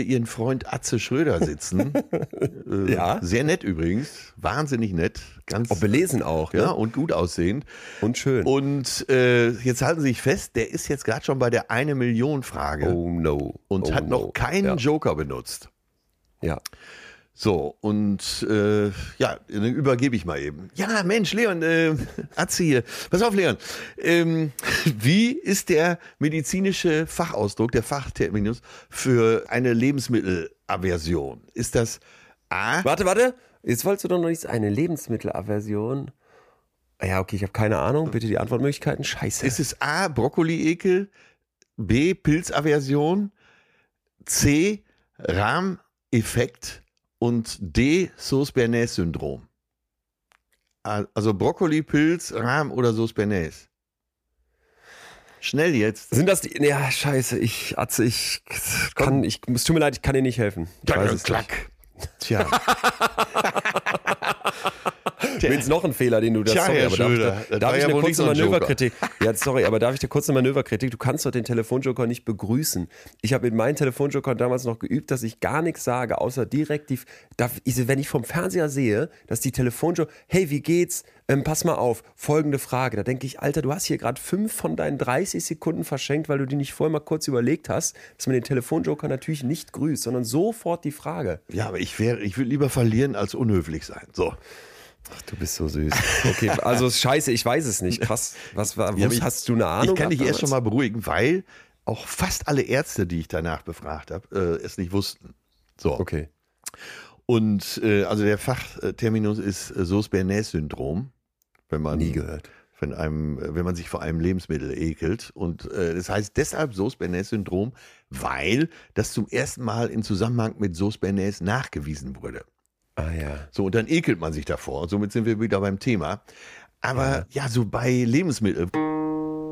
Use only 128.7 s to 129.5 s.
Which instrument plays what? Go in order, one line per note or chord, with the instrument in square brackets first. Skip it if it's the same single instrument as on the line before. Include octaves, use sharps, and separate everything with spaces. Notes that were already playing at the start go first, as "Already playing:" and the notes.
[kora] D#3